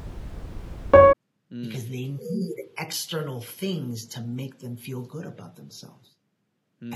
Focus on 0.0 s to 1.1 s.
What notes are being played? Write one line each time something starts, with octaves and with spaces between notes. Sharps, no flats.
C#5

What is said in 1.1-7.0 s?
mm. because they need external things to make them feel good about themselves. Mm.